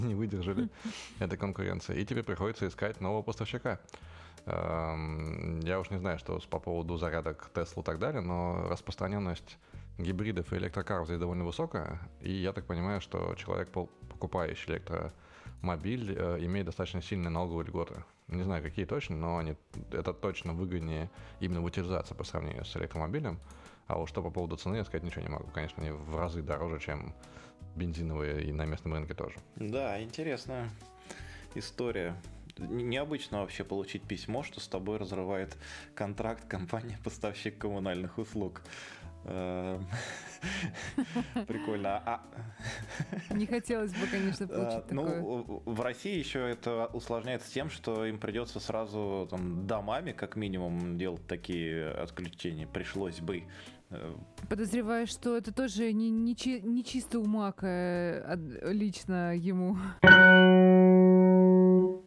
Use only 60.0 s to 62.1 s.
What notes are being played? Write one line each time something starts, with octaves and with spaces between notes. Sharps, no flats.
F#3 F#6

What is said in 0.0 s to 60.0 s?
не выдержали этой конкуренции. И теперь приходится искать нового поставщика. Эм, Я уж не знаю, что по поводу зарядок Tesla и так далее, но распространенность гибридов и электрокаров здесь довольно высокая. И я так понимаю, что человек, покупающий электромобиль, э, имеет достаточно сильные налоговые льготы. Не знаю, какие точно, но они, это точно выгоднее именно в утилизации по сравнению с электромобилем. А вот что по поводу цены, я сказать ничего не могу. Конечно, они в разы дороже, чем бензиновые и на местном рынке тоже. Да, интересная история. Необычно вообще получить письмо, что с тобой разрывает контракт компания-поставщик коммунальных услуг. Эм, Прикольно. А- Не хотелось бы, конечно, а, получить такое. Ну, в России еще это усложняется тем, что им придется сразу там, домами, как минимум, делать такие отключения. Пришлось бы. Э, Подозреваю, что это тоже не, не, не чисто у Мака э, лично ему.